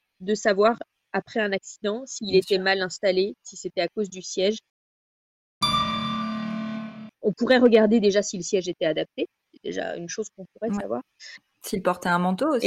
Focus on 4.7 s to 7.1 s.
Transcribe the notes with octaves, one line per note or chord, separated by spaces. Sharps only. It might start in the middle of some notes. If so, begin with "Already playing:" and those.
A3 D#5 D6